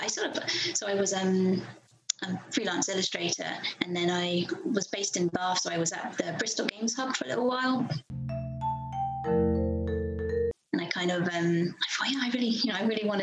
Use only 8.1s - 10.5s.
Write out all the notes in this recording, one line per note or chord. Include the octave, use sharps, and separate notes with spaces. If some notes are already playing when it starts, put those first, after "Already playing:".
Already playing: D2 C3 F3 A3
E5
A5
G5
E2 D3 F3 A3 E4 A#4
C5
A4
A4
A#4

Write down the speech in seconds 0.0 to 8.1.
I sort of so I was um a freelance illustrator and then I was based in Bath, so I was at the Bristol Games Hub for a little while